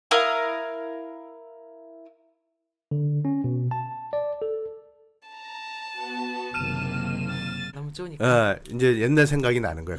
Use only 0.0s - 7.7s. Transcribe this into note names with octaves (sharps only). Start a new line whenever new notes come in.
E4 A#4 F5 D#6
D3
C#4
B2
A5
D5
A4
A5 A#5
B3 F#4
F#1 C3 D#3 A#3 F6 D#7 E7
A6